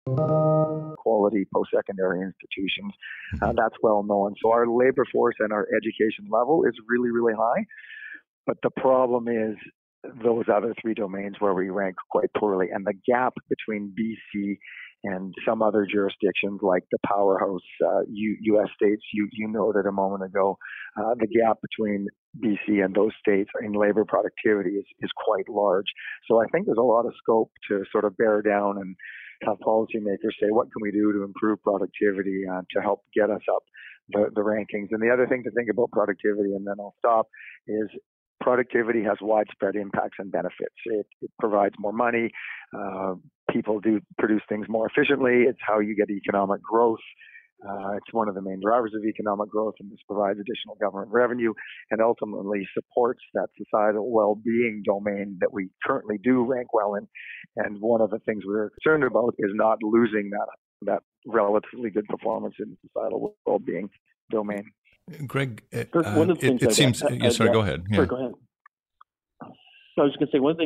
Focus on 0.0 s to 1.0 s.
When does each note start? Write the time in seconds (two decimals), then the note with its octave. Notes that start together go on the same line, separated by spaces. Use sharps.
0.07 C3
0.18 D#3
0.29 D#3